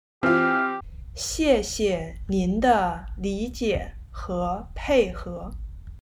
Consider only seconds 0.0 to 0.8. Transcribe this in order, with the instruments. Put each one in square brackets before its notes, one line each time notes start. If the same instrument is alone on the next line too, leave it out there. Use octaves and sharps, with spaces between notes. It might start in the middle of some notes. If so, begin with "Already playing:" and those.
[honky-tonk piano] E3 F4 [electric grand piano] C4 [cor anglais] G4 [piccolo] F6